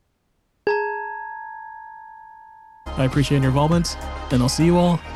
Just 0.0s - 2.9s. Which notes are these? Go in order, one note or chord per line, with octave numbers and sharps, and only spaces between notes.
G#4 A5 A#5 G#6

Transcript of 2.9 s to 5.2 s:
I appreciate your involvement, and I'll see you all